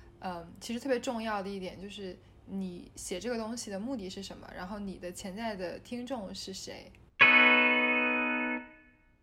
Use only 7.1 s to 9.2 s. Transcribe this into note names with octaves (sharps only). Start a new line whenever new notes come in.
B3 D#4 A4 B4 C#5